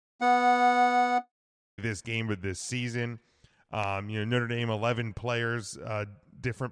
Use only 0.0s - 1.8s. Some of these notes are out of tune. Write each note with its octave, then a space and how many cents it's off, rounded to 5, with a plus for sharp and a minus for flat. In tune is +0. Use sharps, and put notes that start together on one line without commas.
B3 +0 F#5 -10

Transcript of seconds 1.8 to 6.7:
this game but this season. Um, you know Notre Dame eleven players, uh, different